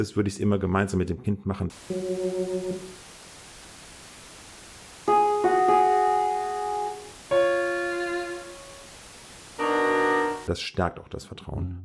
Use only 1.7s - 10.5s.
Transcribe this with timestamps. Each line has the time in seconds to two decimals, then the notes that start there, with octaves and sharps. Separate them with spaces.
1.90 F#3
5.08 G#4
5.44 F#4
5.68 G#4
7.31 F4 C#5
9.59 B2 D4 D#4 F#4 A#4 D5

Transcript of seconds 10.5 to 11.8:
Das stärkt auch das Vertrauen.